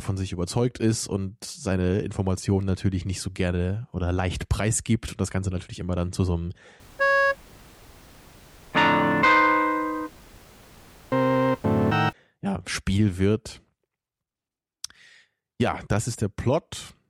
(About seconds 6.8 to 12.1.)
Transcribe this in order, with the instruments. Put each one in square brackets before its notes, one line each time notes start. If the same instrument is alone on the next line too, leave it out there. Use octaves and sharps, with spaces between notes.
[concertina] C#5
[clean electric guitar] F2 A2 D3 D4 A#5
D#4 B4 C5
[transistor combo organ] C3 C4 A#4 C5
F#2 A2 D3 A3 C4
A2 D#3 F#5 G5 A#5 E6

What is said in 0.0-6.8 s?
von sich überzeugt ist und seine Informationen natürlich nicht so gerne oder leicht preisgibt und das Ganze natürlich immer dann zu so einem